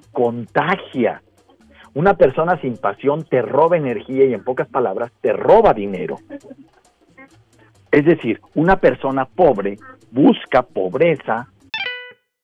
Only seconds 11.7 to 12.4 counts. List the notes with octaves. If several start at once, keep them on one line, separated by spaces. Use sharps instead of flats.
A5
G5
B4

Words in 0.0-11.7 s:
contagia. Una persona sin pasión te roba energía y en pocas palabras te roba dinero. Es decir, una persona pobre busca pobreza